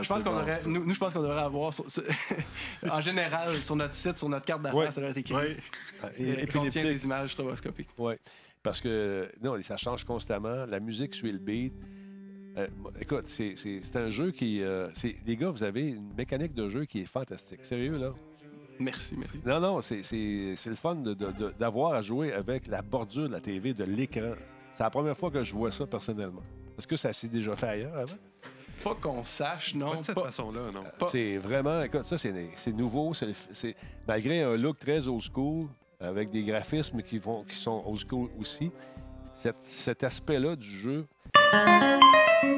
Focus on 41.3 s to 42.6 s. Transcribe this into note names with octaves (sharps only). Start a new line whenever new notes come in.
D5
G#3
F4
C#4
C6
D#5
E5
C#4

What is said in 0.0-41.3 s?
je pense qu'on devrait, nous, nous, je pense qu'on devrait avoir, sur- sur- en général, sur notre site, sur notre carte d'affaires, Ouais. ça devrait être écrit. Ouais. euh, é- contient épileptiques. des images stroboscopiques. Oui. Parce que, non, ça change constamment. La musique suit le beat. Euh, écoute, c'est- c'est c'est un jeu qui. euh, c'est- les gars, vous avez une mécanique de jeu qui est fantastique. Sérieux, là? Merci, merci. Non, non, c'est c'est- c'est le fun de- de- de- d'avoir à jouer avec la bordure de la TV, de l'écran. C'est la première fois que je vois ça personnellement. Est-ce que ça s'est déjà fait ailleurs avant? Pas qu'on sache, Pas non. de cette pas- façon-là, non. Pas- C'est vraiment, écoute, ça, c'est c'est nouveau. c'est- c'est- malgré un look très old school, avec des graphismes qui, vont, qui sont old school aussi, cet, cet aspect-là du jeu